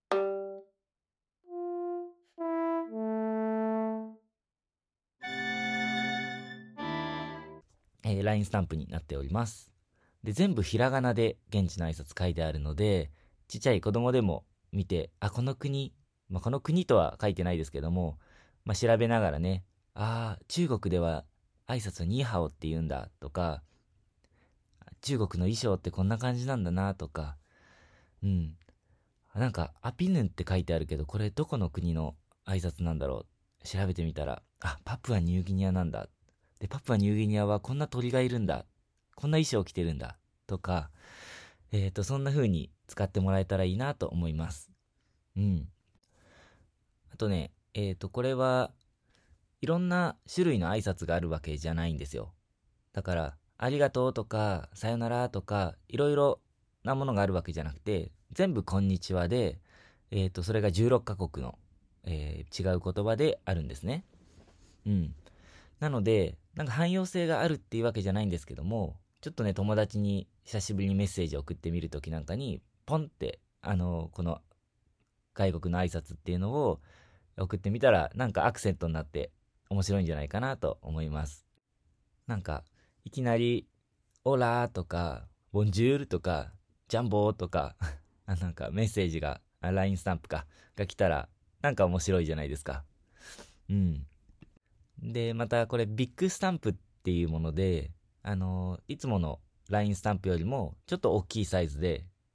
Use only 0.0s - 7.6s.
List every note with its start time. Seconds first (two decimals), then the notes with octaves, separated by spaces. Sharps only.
0.11 G3
1.46 F4
2.39 E4
2.88 A3
5.24 A2 C3 F#5 A6
6.78 D#2 D4 E4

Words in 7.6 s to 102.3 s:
えー、LINE スタンプになっております。で、全部ひらがなで現地の挨拶書いてあるので、ちっちゃい子供でも見て、あ、この国、まあ、この国とは書いてないですけども、まあ、調べながらね、ああ、中国では挨拶ニーハオって言うんだとか、中国の衣装ってこんな感じなんだなとか、うん。なんか、アピヌンって書いてあるけど、これどこの国の挨拶なんだろう調べてみたら、あ、パプアニューギニアなんだ。で、パプアニューギニアはこんな鳥がいるんだ。こんな衣装を着てるんだ。とか、えっ、ー、と、そんな風に使ってもらえたらいいなと思います。うん。あとね、えっ、ー、と、これは、いろんな種類の挨拶があるわけじゃないんですよ。だから、ありがとうとか、さよならとか、いろいろなものがあるわけじゃなくて、全部こんにちはで、えっ、ー、と、それが16カ国の、えー、違う言葉であるんですね。うん。なので、なんか汎用性があるっていうわけじゃないんですけども、ちょっとね、友達に久しぶりにメッセージを送ってみるときなんかに、ポンって、あの、この外国の挨拶っていうのを送ってみたら、なんかアクセントになって面白いんじゃないかなと思います。なんか、いきなり、オラーとか、ボンジュールとか、ジャンボーとか、なんかメッセージが、LINE スタンプか、が来たら、なんか面白いじゃないですか。うん。で、またこれビッグスタンプっていうもので、あのいつもの LINE スタンプよりもちょっと大きいサイズで、